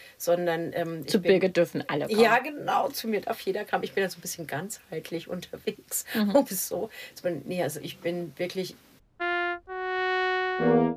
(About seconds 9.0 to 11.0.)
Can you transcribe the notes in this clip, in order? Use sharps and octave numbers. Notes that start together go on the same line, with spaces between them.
F4
F#4
E2 A#3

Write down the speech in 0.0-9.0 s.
sondern ähm, zu Birgit dürfen alle kommen. Ja, genau, zu mir darf jeder kommen. Ich bin da so ein bisschen ganzheitlich unterwegs. Mhm. Um so, nee, also ich bin wirklich,